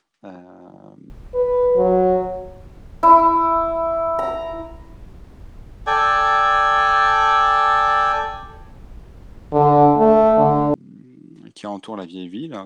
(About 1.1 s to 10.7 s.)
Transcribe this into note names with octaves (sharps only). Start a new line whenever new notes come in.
B4
F#3
E4
A#5
A4 D5 G5 G#5
D3
A3
D3